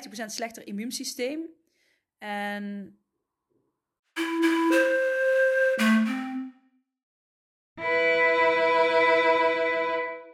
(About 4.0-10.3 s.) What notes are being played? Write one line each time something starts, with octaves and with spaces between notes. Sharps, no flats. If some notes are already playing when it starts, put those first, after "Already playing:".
E4
E4
C5
A3
C4
E4 B4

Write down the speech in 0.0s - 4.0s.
slechter immuunsysteem. En